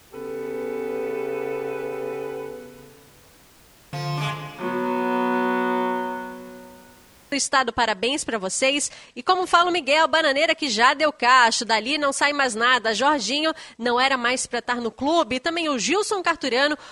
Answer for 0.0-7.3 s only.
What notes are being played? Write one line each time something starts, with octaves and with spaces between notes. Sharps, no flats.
C#3 B3 G4 A4 B4
D3 F3
G#3 D4
F#3 B3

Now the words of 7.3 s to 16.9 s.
estado. Parabéns para vocês. E como fala o Miguel, bananeira que já deu cacho, dali não sai mais nada. Jorginho não era mais para estar no clube. E também o Gilson Carturiano,